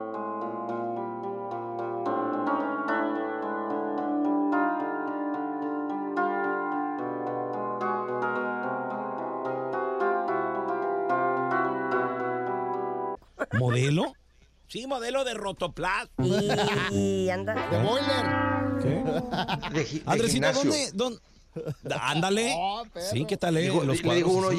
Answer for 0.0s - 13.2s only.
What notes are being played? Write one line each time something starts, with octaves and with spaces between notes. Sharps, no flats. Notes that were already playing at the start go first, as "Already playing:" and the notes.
Already playing: A2 C4
G#3
A#2
A#2
G3
G3
A#2
A#2
A2 C4 D4
G#3
C#4 D#4
E3
A2 D4 E4
A2
G#3
D3
D3
G3
G3 D#4 F4
D3
D3
D3
D3
G3
G3 F4 G4
D3
D3
B2
B2
G#3
G#3 F#4 G#4
B2
G#4 A#4
B2
C3
G#3
E3
C3 G#4 A#4
C3 F#4 G#4
G#3 F4 G4
C3 E4 F#4
G3
F4 G4
E3
C3 F4 G4
C3
E4 F#4
G3
B2 E4 F#4
B2
G3
G3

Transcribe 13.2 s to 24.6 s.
¿Modelo? Sí, modelo de rotoplas. Y anda. De boiler. De, gi- de Andresito, gimnasio. ¿dónde? dónde? Ándale. sí, ¿qué tal? eh? Dijo- Los le digo cuadros uno.